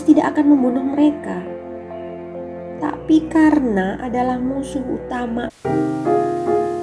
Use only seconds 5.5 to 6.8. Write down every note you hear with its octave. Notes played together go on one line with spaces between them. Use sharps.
C3 D#3 G4 A#4
F4 G#4
F4 G#4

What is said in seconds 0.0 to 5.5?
tidak akan membunuh mereka. Tapi karena adalah musuh utama